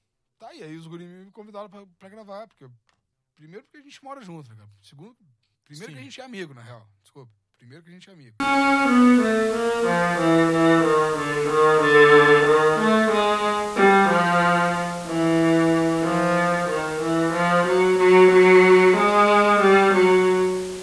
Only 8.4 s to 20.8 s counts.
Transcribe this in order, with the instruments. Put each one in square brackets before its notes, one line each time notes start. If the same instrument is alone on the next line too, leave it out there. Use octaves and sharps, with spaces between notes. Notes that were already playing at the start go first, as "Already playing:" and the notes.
Already playing: [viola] C#4
B3
A3
A#3
F3
E3
E3
D#3
D3
D#3
D3
D#3
A3
G#3
G3
F3
E3
F3
D#3
E3
F3
F#3
F#3
F#3
G#3
G3
F#3